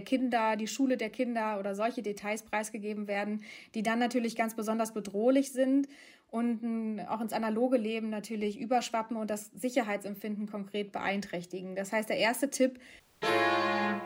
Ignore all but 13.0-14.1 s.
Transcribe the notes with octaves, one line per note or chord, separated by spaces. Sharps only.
A2 G#3 F4 A4